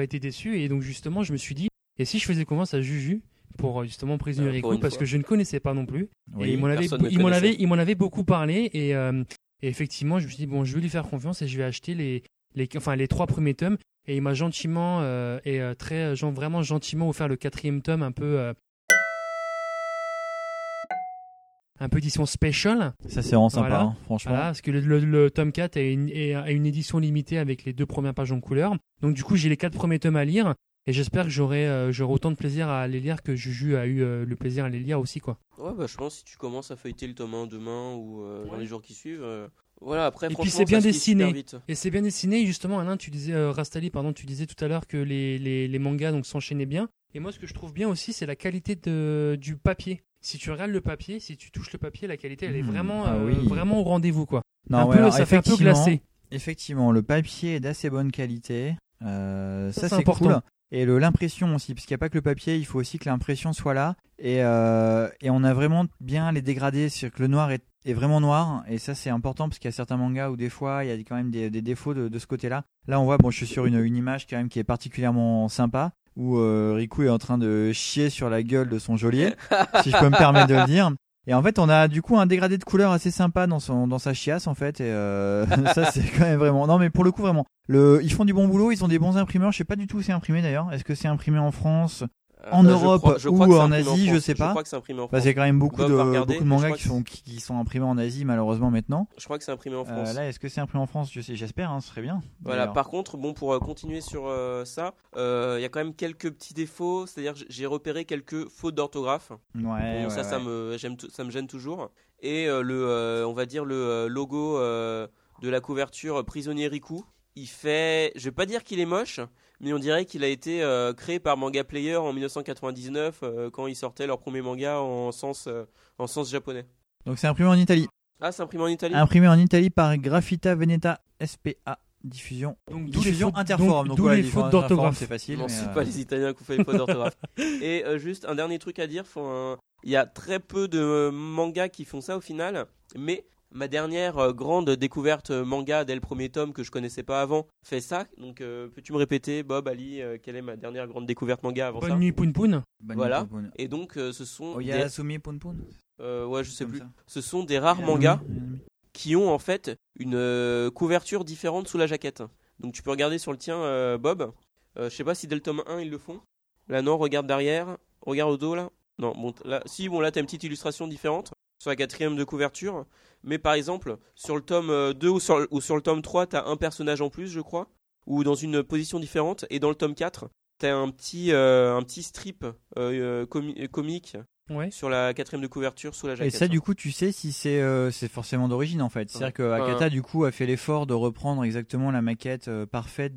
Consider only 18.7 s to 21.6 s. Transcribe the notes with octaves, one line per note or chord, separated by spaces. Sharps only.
C#5 E5 B6
F#5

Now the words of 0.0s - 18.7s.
été déçu. Et donc, justement, je me suis dit, et si je faisais confiance à Juju pour euh, justement Prisoner Euh, Rico, parce fois. que je ne connaissais pas non plus. Oui. et il m'en avait, il m'en avait, il m'en avait beaucoup parlé. Et, euh, et effectivement, je me suis dit, bon, je vais lui faire confiance et je vais acheter les, les, enfin, les trois premiers tomes. Et il m'a gentiment, euh, et très, genre, vraiment gentiment offert le quatrième tome un peu, euh,